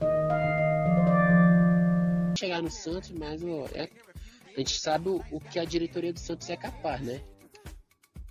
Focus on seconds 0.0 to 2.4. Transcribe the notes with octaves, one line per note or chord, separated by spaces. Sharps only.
D#3 D#5
F5
D#3
D#5
F3 D5
C5
D5
F3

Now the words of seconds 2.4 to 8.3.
chegar no Santos, mas ó, é, a gente sabe o, o, que a diretoria do Santos é capaz, né?